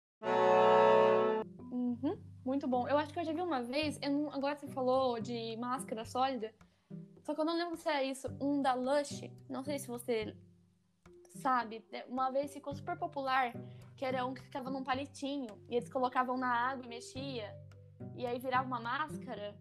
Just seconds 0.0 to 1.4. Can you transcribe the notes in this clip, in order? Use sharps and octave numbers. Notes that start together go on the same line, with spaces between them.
B2 F#3 A3